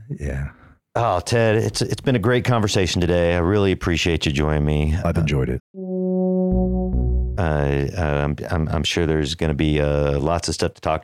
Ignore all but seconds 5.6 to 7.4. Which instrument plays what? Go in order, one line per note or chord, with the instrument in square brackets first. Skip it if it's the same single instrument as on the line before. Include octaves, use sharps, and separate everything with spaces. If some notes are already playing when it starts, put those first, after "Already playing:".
[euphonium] F#3
[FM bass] A#1
B1